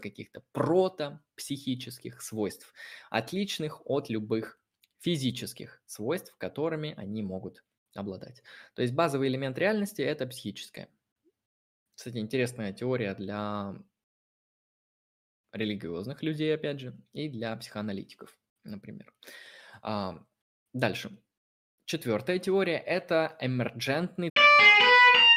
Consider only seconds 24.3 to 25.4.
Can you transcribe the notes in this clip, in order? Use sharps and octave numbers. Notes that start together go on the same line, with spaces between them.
D5
G#4
B4
A#5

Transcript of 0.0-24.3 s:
каких-то протопсихических свойств, отличных от любых физических свойств, которыми они могут обладать. То есть базовый элемент реальности– это психическое. Кстати, интересная теория для религиозных людей, опять же, и для психоаналитиков, например. А, дальше. Четвертая теория– это эмерджентный